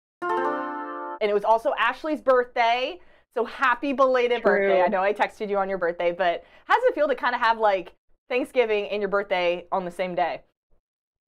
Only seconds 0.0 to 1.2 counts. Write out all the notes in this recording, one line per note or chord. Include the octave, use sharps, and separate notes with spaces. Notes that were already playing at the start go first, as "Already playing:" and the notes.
F4
A4
C4
D4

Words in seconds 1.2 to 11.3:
And it was also Ashley's birthday. So happy belated True. birthday. I know I texted you on your birthday, but how does it feel to kind of have like Thanksgiving and your birthday on the same day?